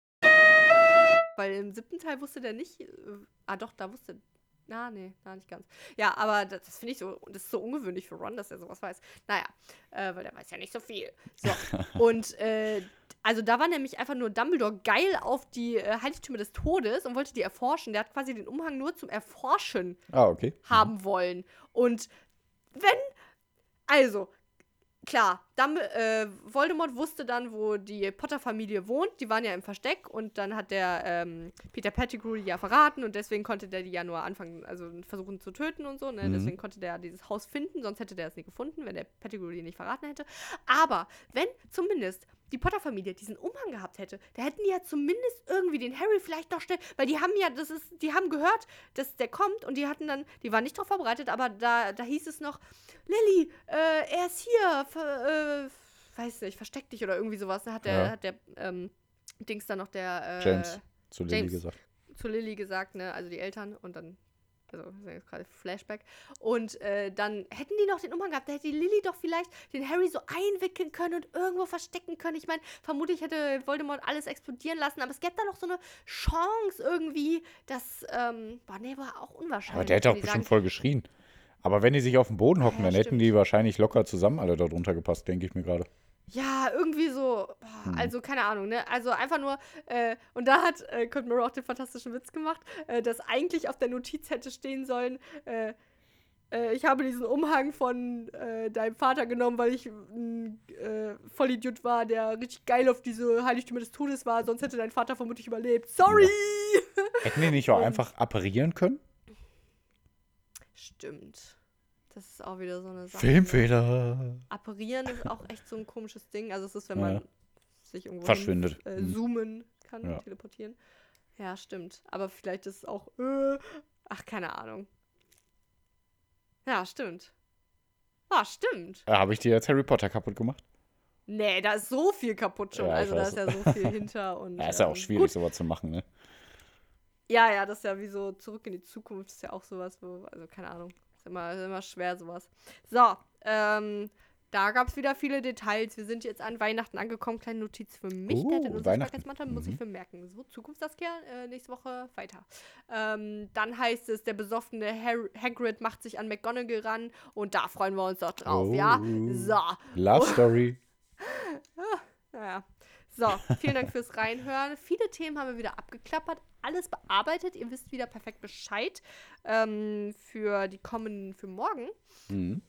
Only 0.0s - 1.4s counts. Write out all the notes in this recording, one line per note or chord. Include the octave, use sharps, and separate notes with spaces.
D#5
E5